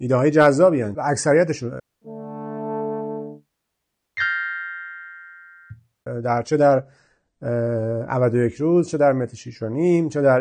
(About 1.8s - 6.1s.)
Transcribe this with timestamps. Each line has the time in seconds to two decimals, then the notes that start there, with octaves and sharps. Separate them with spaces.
2.05 D3 A3
4.17 F6 G6 A6 A#6 C7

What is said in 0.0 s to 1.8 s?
ایده های جذابی هن. و اکثریتش